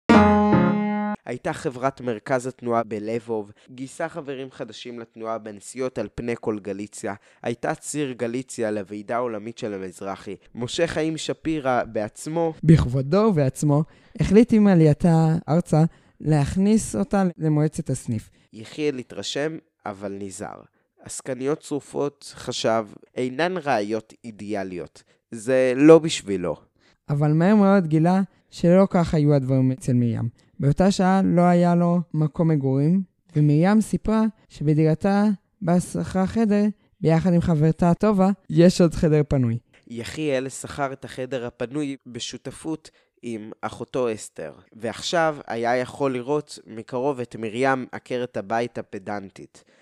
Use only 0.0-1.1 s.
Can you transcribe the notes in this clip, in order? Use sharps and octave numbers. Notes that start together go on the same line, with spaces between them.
A#3
F2 G#3
C#3 F3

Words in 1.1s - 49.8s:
הייתה חברת מרכז התנועה בלבוב, גייסה חברים חדשים לתנועה בנסיעות על פני כל גליציה, הייתה ציר גליציה לוועידה העולמית של המזרחי. משה חיים שפירא בעצמו בכבודו ובעצמו, החליט עם עלייתה ארצה להכניס אותה למועצת הסניף. יחיאל התרשם, אבל נזהר. עסקניות צרופות, חשב, אינן ראיות אידיאליות. זה לא בשבילו. אבל מהר מאוד גילה שלא כך היו הדברים אצל מרים. באותה שעה לא היה לו מקום מגורים, ומרים סיפרה שבדירתה בה שכרה חדר, ביחד עם חברתה הטובה, יש עוד חדר פנוי. יחיאל שכר את החדר הפנוי בשותפות עם אחותו אסתר, ועכשיו היה יכול לראות מקרוב את מרים עקרת הבית הפדנטית.